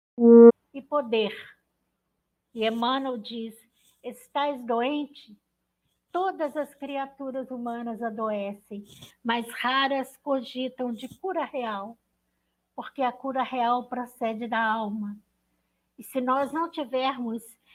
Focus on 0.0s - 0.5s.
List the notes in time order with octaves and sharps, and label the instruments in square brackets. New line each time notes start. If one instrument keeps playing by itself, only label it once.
[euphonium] A#3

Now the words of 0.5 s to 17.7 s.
e poder. E Emmanuel diz: Estás doente? Todas as criaturas humanas adoecem, mas raras cogitam de cura real, porque a cura real procede da alma. E se nós não tivermos